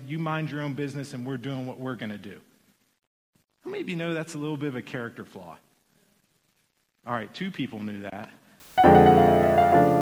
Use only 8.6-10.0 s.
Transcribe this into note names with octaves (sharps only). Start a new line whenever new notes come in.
F#5
F2 D3 F3 G#3 G5
F#5
F#5
F5
E5
E5
F5
C#3 F3 A3 D4 F5